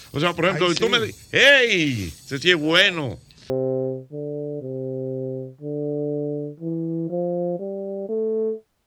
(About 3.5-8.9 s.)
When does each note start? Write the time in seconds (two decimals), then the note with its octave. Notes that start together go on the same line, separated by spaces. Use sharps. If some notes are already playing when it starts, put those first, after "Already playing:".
Already playing: C3
4.12 D3
4.61 C3
5.61 D3
6.60 E3
7.10 F3
7.59 G3
8.09 A3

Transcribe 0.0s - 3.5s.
O sea, por ejemplo, Ay, si tú me dices, ¡Ey! Ese sí es bueno.